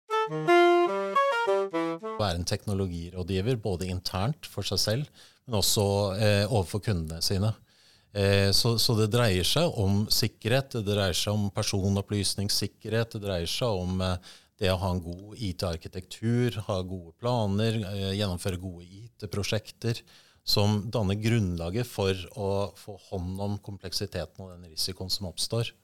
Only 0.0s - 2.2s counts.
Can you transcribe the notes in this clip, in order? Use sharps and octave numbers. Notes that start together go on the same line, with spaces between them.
A4
D#3
F4
G3
C#5
A#4
G3
E3
A3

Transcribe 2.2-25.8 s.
være en teknologirådgiver, både internt for seg selv men også eh, overfor kundene sine. Eh, så, så, det dreier seg om sikkerhet, det dreier seg om personopplysningssikkerhet, det dreier seg om eh, det å ha en god IT-arkitektur, ha gode planer, eh, gjennomføre gode IT-prosjekter som danner grunnlaget for å få hånd om kompleksiteten og den risikoen som oppstår.